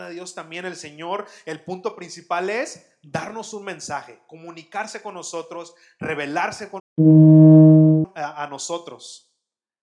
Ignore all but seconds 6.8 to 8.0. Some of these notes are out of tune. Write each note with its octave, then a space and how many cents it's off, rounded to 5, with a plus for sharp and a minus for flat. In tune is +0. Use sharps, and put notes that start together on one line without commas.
D#3 +10